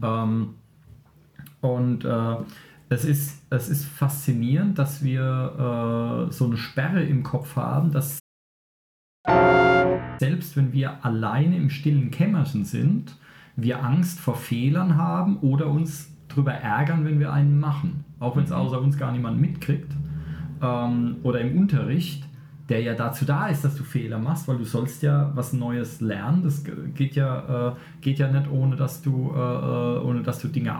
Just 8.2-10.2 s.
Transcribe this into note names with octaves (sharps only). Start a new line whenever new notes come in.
B1 E2 C#3 F3 F#3 F#4 F5 A5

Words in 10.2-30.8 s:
selbst wenn wir alleine im stillen Kämmerchen sind, wir Angst vor Fehlern haben oder uns darüber ärgern, wenn wir einen machen. Auch wenn es außer uns gar niemand mitkriegt. Ähm, oder im Unterricht der ja dazu da ist, dass du Fehler machst, weil du sollst ja was Neues lernen. Das geht ja, äh, geht ja nicht ohne, dass du, äh, äh ohne dass du Dinge